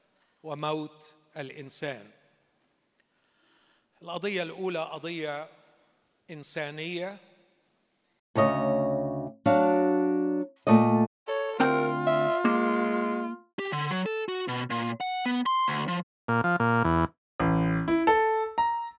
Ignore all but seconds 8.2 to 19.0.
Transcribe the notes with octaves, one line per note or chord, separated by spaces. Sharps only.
D2 C#3 C#5 D#5
F#3 D4 F#4 F5
A#2 A3 D5 D#5
A4 C#5
D2 C4 F4 A#4 G5
E5
G#3 A#3
G4
D3
F#3
A4
F#4
B2
A#2
F#5
B3
C6
D2
F3
A#2
F3
A#2
E2
A1
E4
A4
A#5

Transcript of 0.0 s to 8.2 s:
وموت الإنسان. القضية الأولى قضية إنسانية